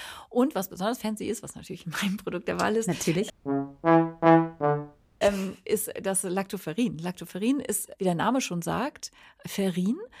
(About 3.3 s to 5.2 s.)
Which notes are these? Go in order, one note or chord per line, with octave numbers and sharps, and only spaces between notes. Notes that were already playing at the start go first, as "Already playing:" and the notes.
C#3
E3
E3
D3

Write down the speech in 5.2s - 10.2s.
Ähm, ist das Lactoferrin. Lactoferrin ist, wie der Name schon sagt, Ferrin,